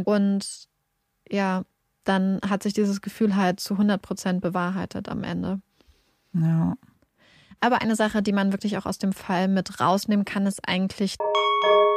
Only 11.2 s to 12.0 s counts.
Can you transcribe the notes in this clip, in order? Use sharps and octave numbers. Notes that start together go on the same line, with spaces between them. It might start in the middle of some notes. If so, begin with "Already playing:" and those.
Already playing: G#4 D#5 A#5
C#6
G#4 D#5 A#5 C#6